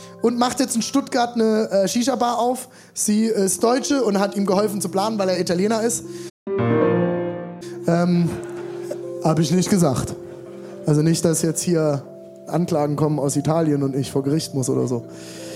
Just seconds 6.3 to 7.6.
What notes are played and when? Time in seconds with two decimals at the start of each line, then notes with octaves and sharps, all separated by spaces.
6.47 G3
6.58 A#2
6.70 D#3
6.81 F3